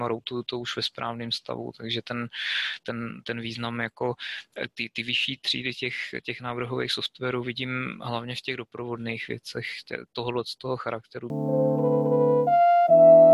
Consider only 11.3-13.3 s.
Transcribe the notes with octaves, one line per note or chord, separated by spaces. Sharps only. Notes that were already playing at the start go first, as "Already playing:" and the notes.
Already playing: D3 A3 C4
C5
B4
B4
F5
E3 B3 D4 E5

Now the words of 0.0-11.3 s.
a routuju to už ve správném stavu, takže ten, ten, ten význam jako ty, ty vyšší třídy těch, těch návrhových softwarů vidím hlavně v těch doprovodných věcech tohohle z toho charakteru,